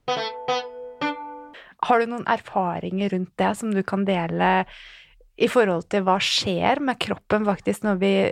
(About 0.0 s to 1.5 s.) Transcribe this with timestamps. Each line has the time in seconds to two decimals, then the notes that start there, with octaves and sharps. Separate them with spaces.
0.08 B3
0.16 A3
0.48 B3
1.01 D4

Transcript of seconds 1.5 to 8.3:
Har du noen erfaringer rundt det som du kan dele i forhold til hva skjer med kroppen faktisk når vi